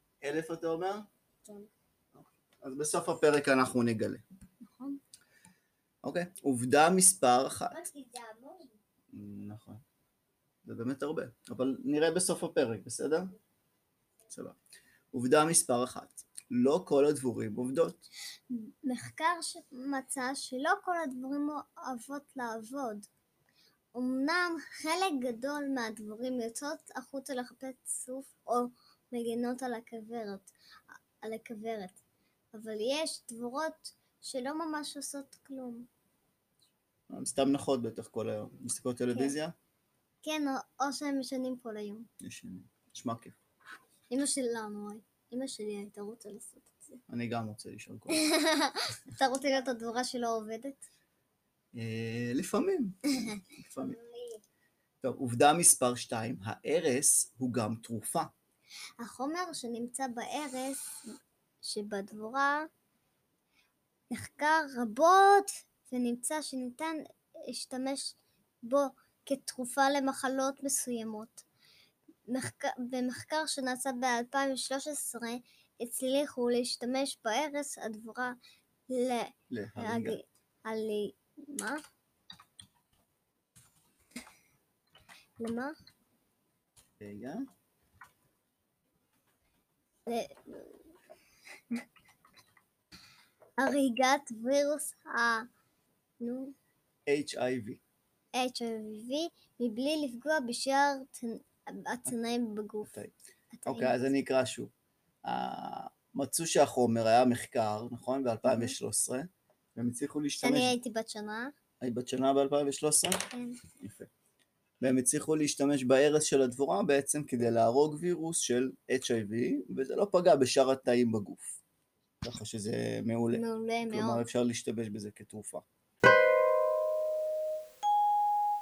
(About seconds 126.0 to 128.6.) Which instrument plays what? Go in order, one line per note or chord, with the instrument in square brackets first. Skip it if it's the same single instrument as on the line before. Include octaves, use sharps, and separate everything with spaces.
[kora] B4 C5 [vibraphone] D#5
[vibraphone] G#5